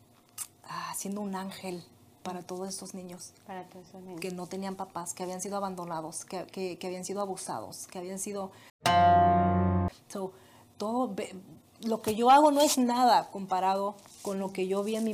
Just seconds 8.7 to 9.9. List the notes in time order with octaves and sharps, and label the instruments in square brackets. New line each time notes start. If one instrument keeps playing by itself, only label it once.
[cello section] F#2 D#3 F#3 [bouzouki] F3